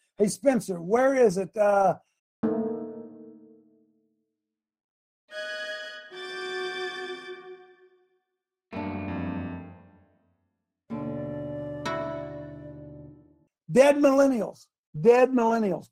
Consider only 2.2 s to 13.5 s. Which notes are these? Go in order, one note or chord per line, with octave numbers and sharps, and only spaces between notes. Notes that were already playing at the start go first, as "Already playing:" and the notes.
A3 A#3 D#4
D#5 F#6 G#6
F#4 D6 G6 A6
F#2 G3 A3 A#3 D4
F2
D#2 B2 D3 D5
E4 F#4